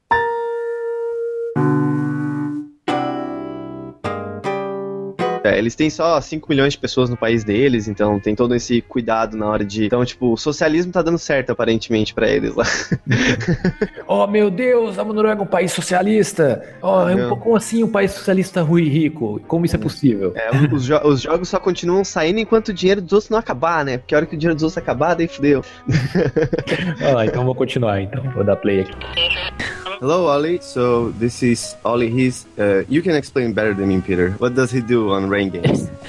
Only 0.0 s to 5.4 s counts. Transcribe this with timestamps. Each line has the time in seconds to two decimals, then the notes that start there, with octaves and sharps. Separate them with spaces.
0.11 A#4 A#5 A6
1.56 B2 D3 D4
2.88 C2 C3 D4 E4 F#4
4.04 G2 G#3 A#3
4.44 C#3 G3 G4
5.19 F3 G#3 F#4 B4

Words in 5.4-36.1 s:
É, eles têm só 5 milhões de pessoas no país deles, então tem todo esse cuidado na hora de. Então, tipo, o socialismo tá dando certo, aparentemente, pra eles lá. Oh, meu Deus, a Noruega é um país socialista. Oh, é um pouco assim um país socialista ruim e rico. Como isso é possível? É, os, jo- os jogos só continuam saindo enquanto o dinheiro dos outros não acabar, né? Porque a hora que o dinheiro dos outros acabar, daí fudeu. Ah, então vou continuar, então. Vou dar play aqui. Hello, Ollie. So this is Ollie. He's uh, you can explain better than me, Peter. What does he do on Rain Games?